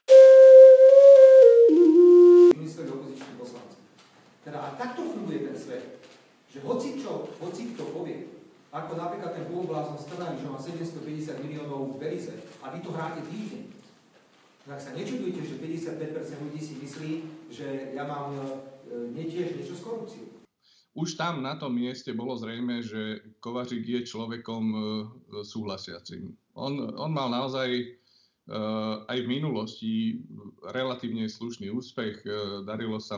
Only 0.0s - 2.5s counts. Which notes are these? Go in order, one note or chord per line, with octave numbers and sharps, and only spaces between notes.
C5
C#5
C5
A#4
D#4
F4
D#4
F4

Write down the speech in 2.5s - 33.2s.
vymysleli opoziční poslanci. Teda a takto funguje ten svet že hoci čo, hoci kto povie, ako napríklad ten poloblázon Strnavý, že má 750 miliónov v Belize a vy to hráte týždeň, tak sa nečudujte, že 55% ľudí si myslí, že ja mám e, netiež niečo s korupciou. Už tam na tom mieste bolo zrejme, že Kovařík je človekom e, súhlasiacim. On, on mal naozaj e, aj v minulosti relatívne slušný úspech. Darilo sa